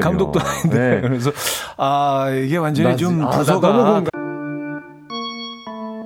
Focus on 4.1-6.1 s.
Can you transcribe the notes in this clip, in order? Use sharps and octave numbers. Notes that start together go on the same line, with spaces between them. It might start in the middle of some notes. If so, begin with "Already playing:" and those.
D3 D4 F4
A#3 C#6
A3 B5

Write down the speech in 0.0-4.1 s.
감독도 아닌데 네. 그래서 아 이게 완전히 나좀 지- 아, 나 부서가 너무 공감.